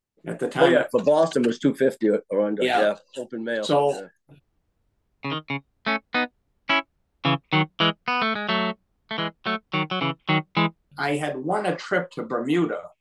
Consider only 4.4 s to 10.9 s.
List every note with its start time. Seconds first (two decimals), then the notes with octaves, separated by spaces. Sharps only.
5.25 C#3
5.32 D#3
5.50 C#3
5.86 A3 C#4
6.14 B3 D#4
6.69 C#4 E4
7.25 C#3 E3
7.53 D#3 F#3
7.80 E3 G#3
8.08 B3
8.22 A3
8.35 G#3
8.49 F#3 A3
9.11 A3
9.18 E3 G#3
9.46 F#3 A3
9.73 D#3 F#3
9.91 F#3
10.01 C#3 E3
10.29 D#3 F#3
10.57 E3 G#3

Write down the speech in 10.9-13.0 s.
I had won a trip to Bermuda.